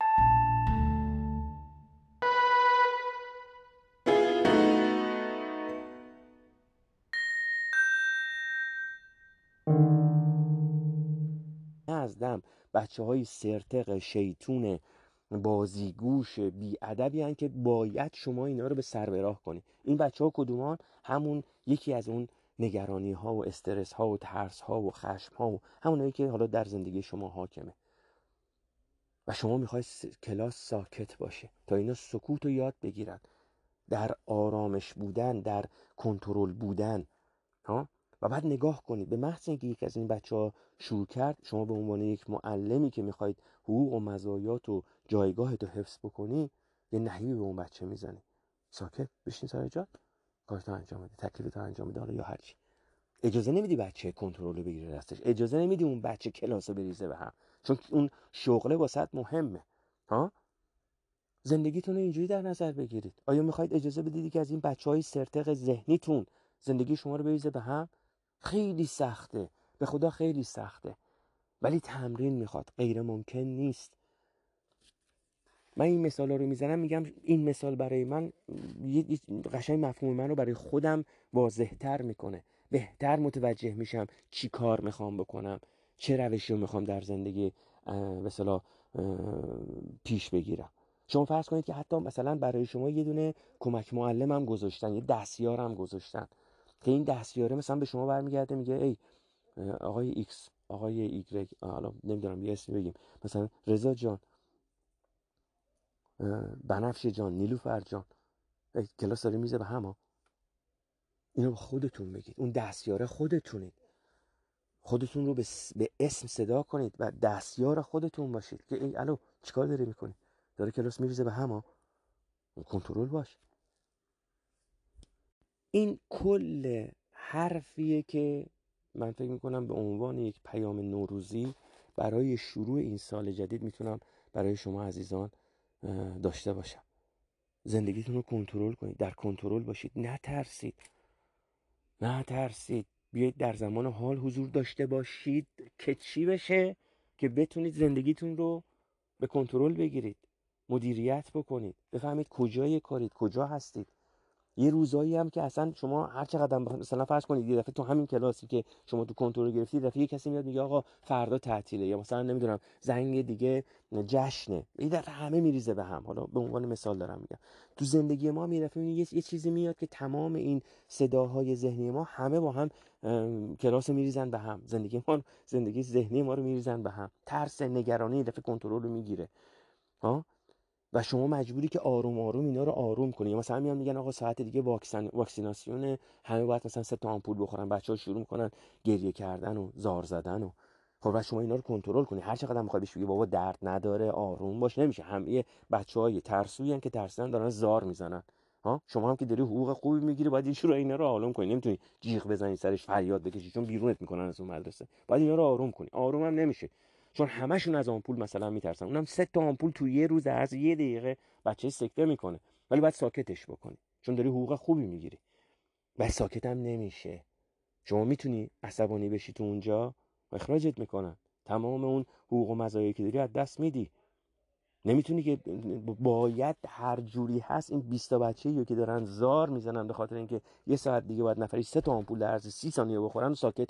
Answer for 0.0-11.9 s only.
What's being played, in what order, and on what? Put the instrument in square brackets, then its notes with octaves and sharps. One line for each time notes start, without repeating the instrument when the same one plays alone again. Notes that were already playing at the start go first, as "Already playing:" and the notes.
[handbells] A5
[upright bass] A#1
D2
[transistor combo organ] B4
[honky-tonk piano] B3 E4 F4 G#4
A3 B3 D#4 F#4
[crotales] A#6
G6
[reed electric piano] D3 D#3